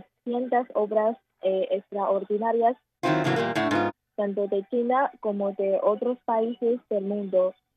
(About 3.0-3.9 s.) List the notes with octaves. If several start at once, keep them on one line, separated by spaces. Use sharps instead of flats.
D#3 F#3 G#3 C4 E4 F4
A2 C#3 E3 F#3 A#3 B3
E2 A#2 G3 A#3
A2 A3 D4 F#5
G#2 B3 F4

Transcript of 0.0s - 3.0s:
200 obras eh, extraordinarias